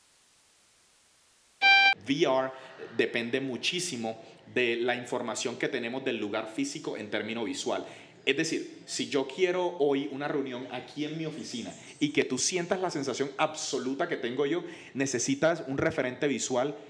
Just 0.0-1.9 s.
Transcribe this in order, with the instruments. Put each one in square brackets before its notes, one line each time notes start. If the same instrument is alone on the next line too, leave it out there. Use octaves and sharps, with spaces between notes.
[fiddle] G5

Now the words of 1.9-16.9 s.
VR depende muchísimo de la información que tenemos del lugar físico en términos visual. Es decir, si yo quiero hoy una reunión aquí en mi oficina y que tú sientas la sensación absoluta que tengo yo, necesitas un referente visual